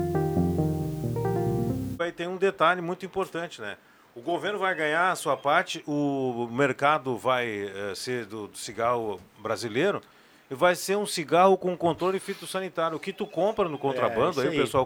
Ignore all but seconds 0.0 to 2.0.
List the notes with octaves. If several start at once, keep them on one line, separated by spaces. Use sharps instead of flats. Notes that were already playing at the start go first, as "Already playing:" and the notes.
Already playing: F2 D#3 F4
D#3 G4
F2
D#3
C2
A#2
A#4
F3 G4
F4
C2
A#3
G2 C4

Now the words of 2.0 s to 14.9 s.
aí, tem um detalhe muito importante, né? O governo vai ganhar a sua parte, o mercado vai eh, ser do, do cigarro brasileiro e vai ser um cigarro com controle fitossanitário. O que tu compra no contrabando, isso aí, aí. o pessoal